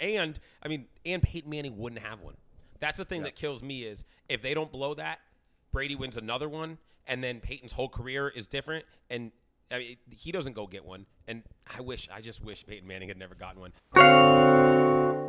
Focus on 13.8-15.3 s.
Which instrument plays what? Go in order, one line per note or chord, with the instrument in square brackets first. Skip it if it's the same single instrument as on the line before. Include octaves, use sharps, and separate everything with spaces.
[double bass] D3 C4 [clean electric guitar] F#4 C#5 F5